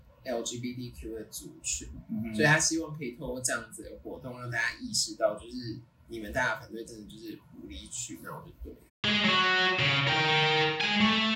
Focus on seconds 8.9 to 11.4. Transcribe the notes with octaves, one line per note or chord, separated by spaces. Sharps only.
G#3
F#3 F#4
C#3
A#4 G5
G#3 G#5
A3